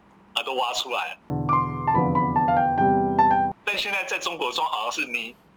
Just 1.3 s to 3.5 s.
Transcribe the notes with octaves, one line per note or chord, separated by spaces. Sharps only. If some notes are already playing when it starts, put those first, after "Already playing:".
Already playing: E1 E2 D3
D6
C6
A5
F1 E2 D3 F3 B3 B5
B5
A5
F5
G5
E2 C3 G3 G5
A5
G5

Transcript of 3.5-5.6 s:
但现在在中国中好像是你，